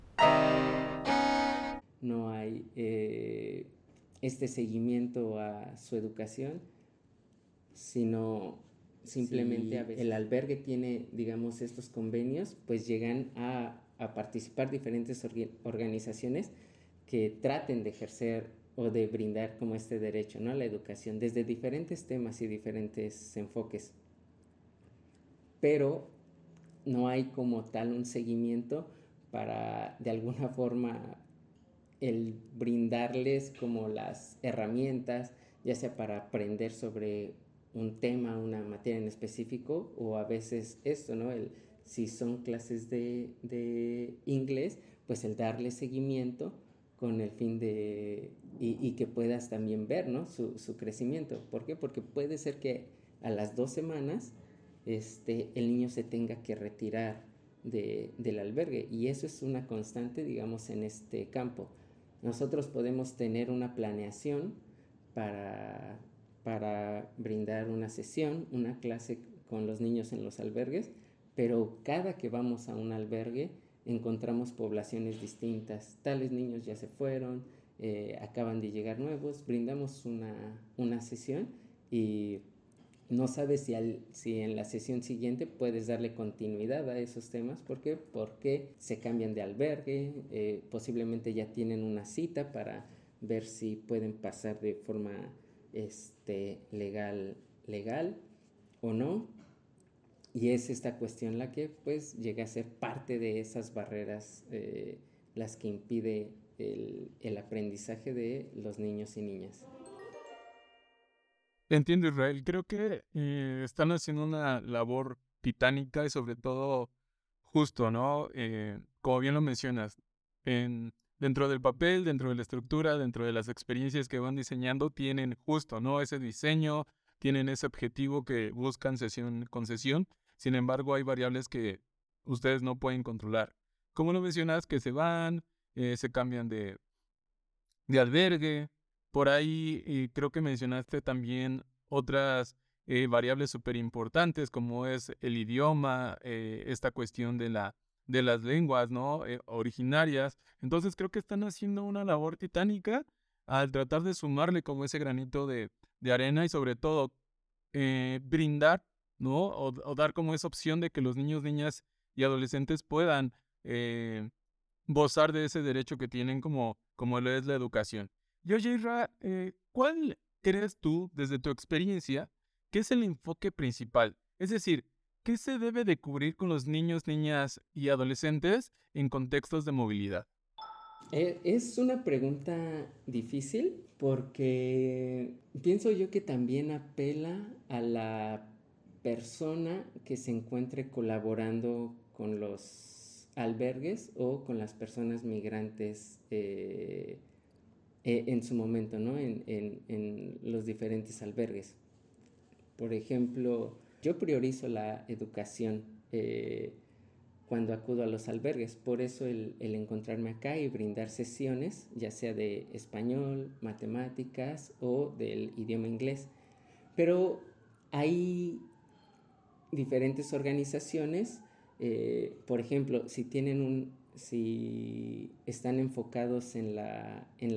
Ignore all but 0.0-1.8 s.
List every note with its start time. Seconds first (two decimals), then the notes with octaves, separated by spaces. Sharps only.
0.19 C3 D#3 G3 D#5 E5 A#5
1.03 B3 C#4 D#4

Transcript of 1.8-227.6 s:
no hay eh, este seguimiento a su educación, sino simplemente el albergue tiene, digamos, estos convenios, pues llegan a, participar diferentes organizaciones que traten de ejercer o de brindar como este derecho ¿no? a la educación desde diferentes temas y diferentes enfoques. Pero no hay como tal un seguimiento para de alguna forma el brindarles como las herramientas, ya sea para aprender sobre un tema, una materia en específico, o a veces esto, ¿no? El, si son clases de, inglés, pues el darle seguimiento con el fin de, y, que puedas también ver, ¿no? Su, su, crecimiento. ¿Por qué? Porque puede ser que a las dos semanas este, el niño se tenga que retirar del albergue y eso es una constante, digamos, en este campo. Nosotros podemos tener una planeación para, para brindar una sesión, una clase con los niños en los albergues, pero cada que vamos a un albergue encontramos poblaciones distintas. Tales niños ya se fueron, eh, acaban de llegar nuevos, brindamos una, una sesión y no sabes si, si en la sesión siguiente puedes darle continuidad a esos temas. ¿Por qué? Porque se cambian de albergue, eh, posiblemente ya tienen una cita para ver si pueden pasar de forma este, legal, legal o no. Y es esta cuestión la que pues llega a ser parte de esas barreras eh, las que impide el, aprendizaje de los niños y niñas. Entiendo, Israel. Creo que eh, están haciendo una labor titánica y sobre todo justo, ¿no? Eh, como bien lo mencionas, en, dentro del papel, dentro de la estructura, dentro de las experiencias que van diseñando, tienen justo, ¿no? Ese diseño, tienen ese objetivo que buscan sesión con sesión. Sin embargo, hay variables que ustedes no pueden controlar. Como lo mencionas, que se van, eh, se cambian de, de albergue, por ahí creo que mencionaste también otras eh, variables súper importantes como es el idioma, eh, esta cuestión de, la, de las lenguas ¿no? Eh, originarias. Entonces creo que están haciendo una labor titánica al tratar de sumarle como ese granito de, arena y sobre todo brindar ¿no? O, dar como esa opción de que los niños, niñas y adolescentes puedan gozar de ese derecho que tienen como, como lo es la educación. Y oye, eh, ¿cuál crees tú, desde tu experiencia, que es el enfoque principal? Es decir, ¿qué se debe de cubrir con los niños, niñas y adolescentes en contextos de movilidad? Eh, es una pregunta difícil porque pienso yo que también apela a la persona que se encuentre colaborando con los albergues o con las personas migrantes eh, eh, en su momento, ¿no? En, los diferentes albergues. Por ejemplo, yo priorizo la educación eh, cuando acudo a los albergues, por eso el, encontrarme acá y brindar sesiones, ya sea de español, matemáticas o del idioma inglés. Pero hay diferentes organizaciones, eh, por ejemplo, si tienen un, si están enfocados en la, en